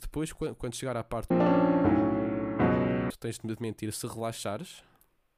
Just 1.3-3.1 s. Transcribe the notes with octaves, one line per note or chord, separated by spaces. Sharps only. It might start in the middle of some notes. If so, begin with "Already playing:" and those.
Already playing: A#1 A#2 F3 C4
D4
C#4
B1 A2 F#3
C#2 B2 F#3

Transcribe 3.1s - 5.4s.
tu tens de mentir, se relaxares,